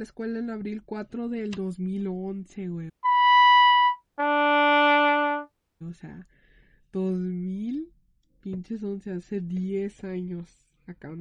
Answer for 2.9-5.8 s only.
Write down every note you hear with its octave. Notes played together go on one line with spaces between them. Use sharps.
B5
D4